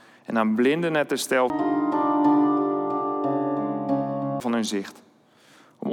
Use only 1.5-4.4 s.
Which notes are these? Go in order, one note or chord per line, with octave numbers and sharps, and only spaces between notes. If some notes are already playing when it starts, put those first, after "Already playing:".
Already playing: D3 D#4
G3 F4
G3 D4
D3 D4
G3
D3
C#3
G#3
C#3 C#4
C#3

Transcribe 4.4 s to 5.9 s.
van hun zicht. Om